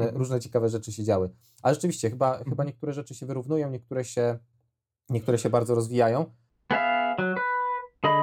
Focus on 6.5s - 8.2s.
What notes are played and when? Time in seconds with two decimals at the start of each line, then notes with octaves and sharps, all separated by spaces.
6.71 B3 G#4 E5 F5
7.18 F#3
7.37 B4
8.04 D3 G#4 D#5 B5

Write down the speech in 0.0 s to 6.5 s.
mhm. różne ciekawe rzeczy się działy. Ale rzeczywiście, chyba, chyba mhm. niektóre rzeczy się wyrównują, niektóre się, niektóre się bardzo rozwijają.